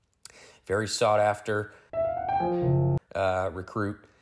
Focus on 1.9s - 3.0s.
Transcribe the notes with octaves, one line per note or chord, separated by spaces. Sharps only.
E5
F5
F#5
G5
F3 G#5
F#1